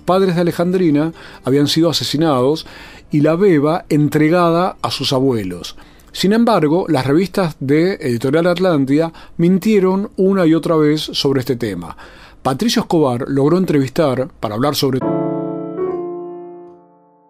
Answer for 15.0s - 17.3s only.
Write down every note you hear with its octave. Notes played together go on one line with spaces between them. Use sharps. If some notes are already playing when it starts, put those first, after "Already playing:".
D3 F3 A3 C#4 E4
F#4
F4